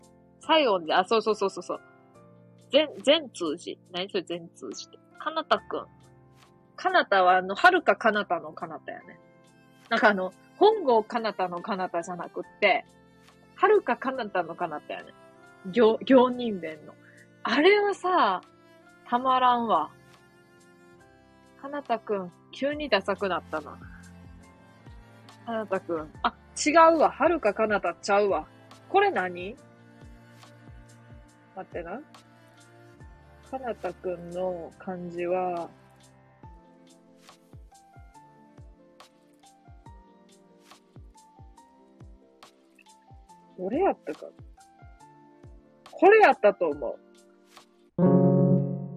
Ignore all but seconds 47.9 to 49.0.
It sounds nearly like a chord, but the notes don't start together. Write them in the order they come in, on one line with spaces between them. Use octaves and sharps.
F3 F#3 C#3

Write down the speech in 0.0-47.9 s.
西園寺、あ、そうそうそうそうそう。全、全通寺。何それ全通寺って。かなたくん。かなたはあの、はるかかなたのかなたやね。なんかあの、本郷かなたのかなたじゃなくって、はるかかなたのかなたやね。行、行人弁の。あれはさ、たまらんわ。かなたくん、急にダサくなったな。かなたくん。あ、違うわ。はるかかなたちゃうわ。これ何？待ってな。かなたくんの漢字は、どれやったか？これやったと思う。